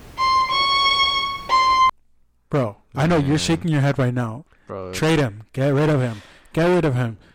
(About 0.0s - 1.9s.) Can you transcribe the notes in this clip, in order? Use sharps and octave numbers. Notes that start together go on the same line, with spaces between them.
C6
C#6
C6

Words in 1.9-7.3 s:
bro, I know Man. you're shaking your head right now. bro. Trade him. Get rid of him. Get rid of him.